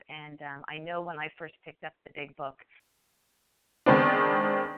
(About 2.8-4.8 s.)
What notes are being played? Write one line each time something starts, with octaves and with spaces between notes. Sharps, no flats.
D#3 G#3 B3 C4 D4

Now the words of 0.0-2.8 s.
And um, I know when I first picked up the big book,